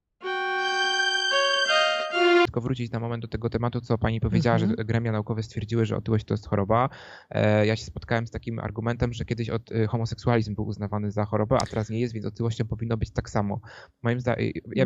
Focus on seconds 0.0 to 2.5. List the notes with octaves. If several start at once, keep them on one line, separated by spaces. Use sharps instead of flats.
F#4 G5
G6
C#5
D#5 F5
F4 F#4 F5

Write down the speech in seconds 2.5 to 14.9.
tylko wrócić na moment do tego tematu, co pani powiedziała, mm -hmm. że gremia naukowe stwierdziły, że otyłość to jest choroba. E, ja się spotkałem z takim argumentem, że kiedyś od, e, homoseksualizm był uznawany za chorobę, a teraz nie jest, więc otyłością powinno być tak samo. Moim zdaniem, ja